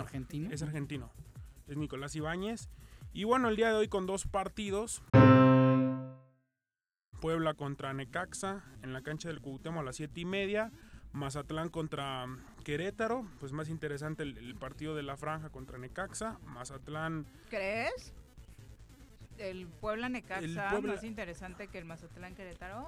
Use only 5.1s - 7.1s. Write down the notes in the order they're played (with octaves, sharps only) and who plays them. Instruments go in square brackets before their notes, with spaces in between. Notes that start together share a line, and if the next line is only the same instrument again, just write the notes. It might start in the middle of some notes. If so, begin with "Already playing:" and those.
[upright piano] C3 C4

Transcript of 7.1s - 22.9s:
Puebla contra Necaxa en la cancha del Cuauhtémoc a las siete y media. Mazatlán contra Querétaro, pues más interesante el, partido de la franja contra Necaxa. Mazatlán. ¿Crees? El Puebla Necaxa más interesante que el Mazatlán Querétaro.